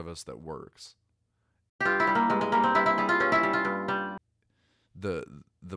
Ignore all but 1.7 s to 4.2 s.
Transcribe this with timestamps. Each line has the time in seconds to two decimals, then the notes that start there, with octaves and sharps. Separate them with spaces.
1.80 G2 F4 G4
2.00 E4
2.07 G3
2.15 A#3
2.30 G2 G#3
2.41 G#3
2.52 G3 A#3
2.63 C4
2.75 G2 E4
2.86 E4
2.98 G3 G#4
3.09 F4
3.20 G2 C#4
3.32 E4
3.43 G3
3.53 F4
3.65 G2
3.88 G3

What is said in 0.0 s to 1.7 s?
of us that works.